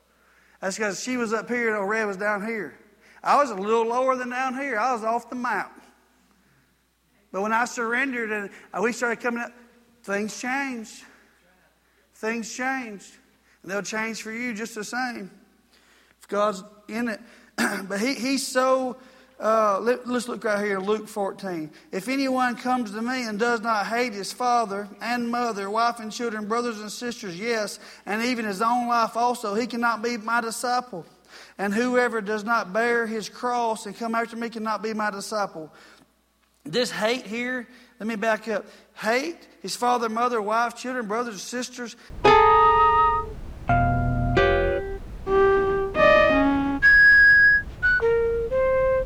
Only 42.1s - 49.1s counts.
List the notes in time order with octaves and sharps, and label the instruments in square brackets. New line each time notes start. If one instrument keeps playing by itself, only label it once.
[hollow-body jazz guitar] G#4 A4 [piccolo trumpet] A#5 [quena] D#6
[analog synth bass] F1 [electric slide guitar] B2 [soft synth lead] F5
[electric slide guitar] F4 B4 C#5 [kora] G4
[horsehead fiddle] G4
D5 D#5
C#4
[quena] G#6
F#6
A#4
C5